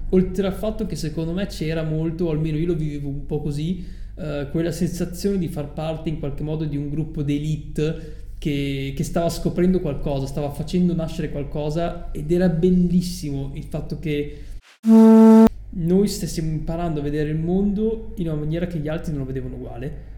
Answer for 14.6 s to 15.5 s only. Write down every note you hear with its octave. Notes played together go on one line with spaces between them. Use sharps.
A3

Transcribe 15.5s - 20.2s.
noi stessimo imparando a vedere il mondo in una maniera che gli altri non lo vedevano uguale.